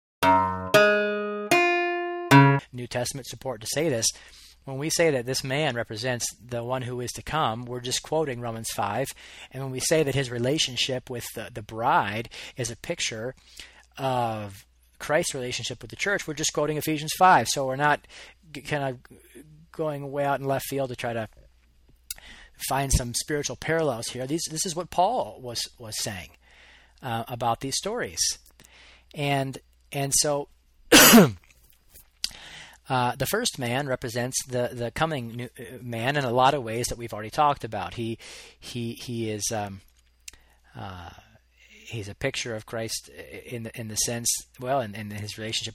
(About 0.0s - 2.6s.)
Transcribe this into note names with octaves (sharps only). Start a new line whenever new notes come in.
F#2
G#3
F4
C#3